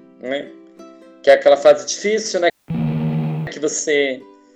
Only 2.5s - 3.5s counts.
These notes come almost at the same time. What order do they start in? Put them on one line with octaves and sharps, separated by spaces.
E3 A#3 D#3